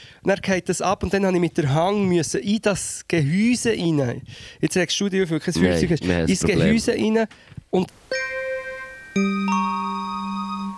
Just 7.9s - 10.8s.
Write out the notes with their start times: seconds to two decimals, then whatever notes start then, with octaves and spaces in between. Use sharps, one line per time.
8.12 C5 G6 A#6 D7
9.16 G3 D#6 D7
9.48 A#5 C#6